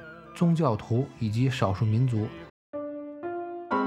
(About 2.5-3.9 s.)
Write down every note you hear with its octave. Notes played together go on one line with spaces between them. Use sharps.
D4
F4
G#3 C4 B5 C#6 F6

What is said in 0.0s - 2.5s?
宗教徒以及少数民族